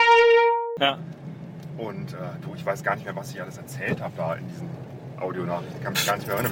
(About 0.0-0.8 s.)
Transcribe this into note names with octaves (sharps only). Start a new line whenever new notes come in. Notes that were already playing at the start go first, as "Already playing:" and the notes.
Already playing: A#4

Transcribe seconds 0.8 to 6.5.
Ja. Und äh, du, ich weiß gar nicht mehr, was ich alles erzählt habe da in diesen Audionachrichten. Ich kann mich gar nicht mehr erinnern.